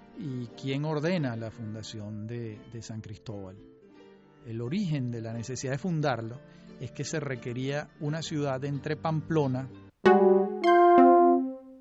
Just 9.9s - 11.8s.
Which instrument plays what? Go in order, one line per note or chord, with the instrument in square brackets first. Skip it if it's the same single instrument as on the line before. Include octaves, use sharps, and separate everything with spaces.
[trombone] G3 [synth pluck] G#3 F#4 G#4
[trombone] F4 [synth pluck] C6 G6
[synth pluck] C4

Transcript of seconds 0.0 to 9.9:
¿Y quién ordena la fundación de, San Cristóbal? El origen de la necesidad de fundarlo es que se requería una ciudad entre Pamplona